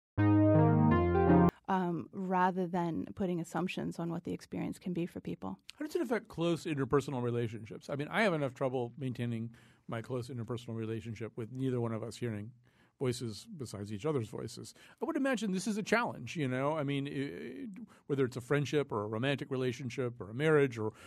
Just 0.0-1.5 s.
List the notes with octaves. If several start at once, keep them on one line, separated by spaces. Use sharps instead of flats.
G#2 D#4
D#3 A#3
F2 F4
G4
C#3 F3 D#4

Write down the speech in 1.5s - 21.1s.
um, rather than putting assumptions on what the experience can be for people. How does it affect close interpersonal relationships? I mean, I have enough trouble maintaining my close interpersonal relationship with neither one of us hearing voices besides each other's voices. I would imagine this is a challenge, you know? I mean, i whether it's a friendship or a romantic relationship or a marriage or